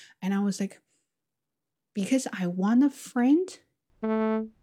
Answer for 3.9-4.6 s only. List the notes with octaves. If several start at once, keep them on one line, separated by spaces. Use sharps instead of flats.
A3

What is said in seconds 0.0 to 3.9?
and i was like because i want a friend